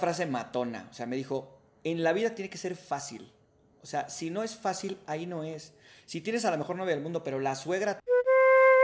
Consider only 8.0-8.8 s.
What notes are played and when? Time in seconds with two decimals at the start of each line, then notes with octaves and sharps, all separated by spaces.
8.08 B4
8.26 C5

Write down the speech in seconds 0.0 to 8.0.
frase matona. O sea, me dijo, en la vida tiene que ser fácil. O sea, si no es fácil, ahí no es. Si tienes a la mejor novia del mundo, pero la suegra